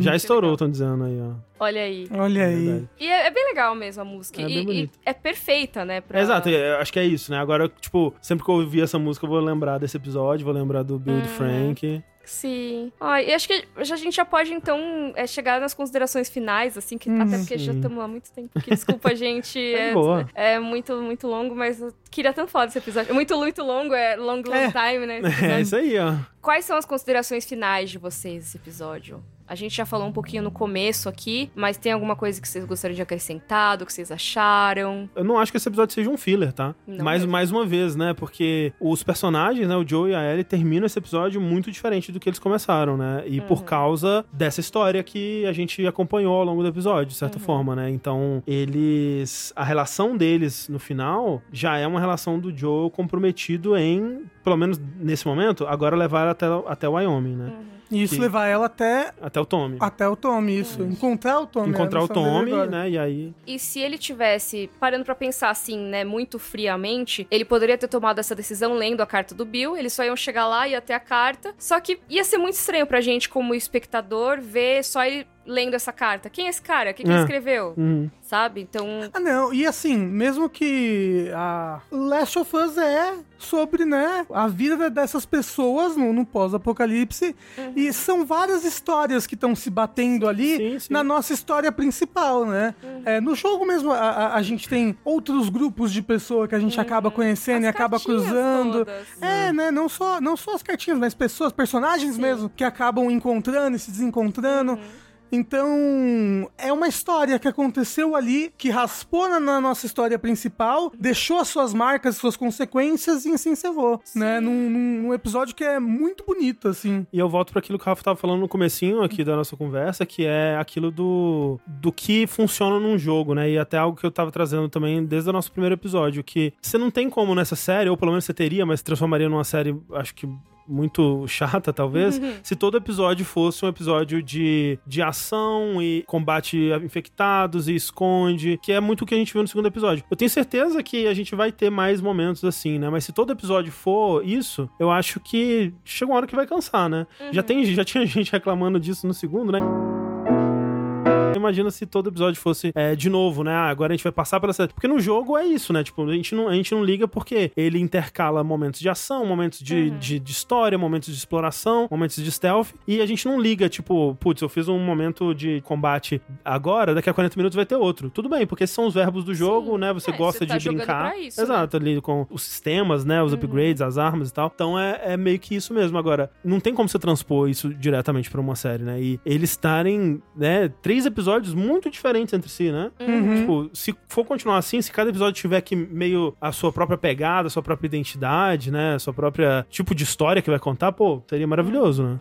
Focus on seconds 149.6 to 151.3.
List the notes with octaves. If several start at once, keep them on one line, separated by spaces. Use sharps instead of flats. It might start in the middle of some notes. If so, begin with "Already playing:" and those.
Already playing: A1 A2 F#3 C#4 E4
B2 B3 E4 A4 E5
B2 B3 E4 B4 E5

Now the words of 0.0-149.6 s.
Já estourou, estão dizendo aí, ó. Olha aí. Olha aí. E é, é bem legal mesmo a música. É e, bem e bonito. é perfeita, né? Pra... É, Exato, é, acho que é isso, né? Agora, tipo, sempre que eu ouvir essa música, eu vou lembrar desse episódio, vou lembrar do Bill e Uhum. do Frank. Sim. Ah, e acho que já- a gente já pode, então, é, chegar nas considerações finais, assim, que Hum, até porque já sim. estamos há muito tempo. Que, desculpa, gente. Tá é, boa. é muito, muito longo, mas eu queria tanto falar desse episódio. É muito, muito longo, é long, long É. time, né? esse É episódio. isso aí, ó. Quais são as considerações finais de vocês desse episódio? A gente já falou um pouquinho no começo aqui, mas tem alguma coisa que vocês gostariam de acrescentar, do que vocês acharam? Eu não acho que esse episódio seja um filler, tá? Não mais, mesmo. mais uma vez, né? Porque os personagens, né? O Joe e a Ellie terminam esse episódio muito diferente do que eles começaram, né? E Uhum. por causa dessa história que a gente acompanhou ao longo do episódio, de Uhum. certa forma, né? Então, eles. A relação deles no final já é uma relação do Joe comprometido em, pelo menos nesse momento, agora levar até, até o Wyoming, né? E isso Sim. levar ela até, Até o Tommy. até o Tommy, isso. Encontrar o Tommy. Encontrar o Tommy, né? E aí. E se ele tivesse, parando pra pensar assim, né, muito friamente, ele poderia ter tomado essa decisão lendo a carta do Bill, eles só iam chegar lá e até a carta. Só que ia ser muito estranho pra gente, como espectador, ver só ele lendo essa carta? Quem é esse cara? O que, que ele É. escreveu? Uhum. Sabe? Então. Ah, não, e assim, mesmo que a Last of Us é sobre, né, a vida dessas pessoas no, no pós-apocalipse, e são várias histórias que estão se batendo ali Sim, sim. na nossa história principal, né? É, no jogo mesmo, a, a- a gente tem outros grupos de pessoas que a gente acaba conhecendo e As acaba cartinhas cruzando. todas. É, né, não só, não só as cartinhas, mas pessoas, personagens mesmo, que acabam encontrando e se desencontrando. Então, é uma história que aconteceu ali, que raspou na, nossa história principal, deixou as suas marcas, suas consequências e se encerrou, né? Num, num- num episódio que é muito bonito, assim. E eu volto para aquilo que o Rafa tava falando no comecinho aqui da nossa conversa, que é aquilo do, do que funciona num jogo, né? E até algo que eu tava trazendo também desde o nosso primeiro episódio, que você não tem como nessa série, ou pelo menos você teria, mas transformaria numa série, acho que muito chata, talvez, se todo episódio fosse um episódio de, de ação e combate infectados e esconde, que é muito o que a gente viu no segundo episódio. Eu tenho certeza que a gente vai ter mais momentos assim, né? Mas se todo episódio for isso, eu acho que chega uma hora que vai cansar, né? Já, tem, já tinha gente reclamando disso no segundo, né?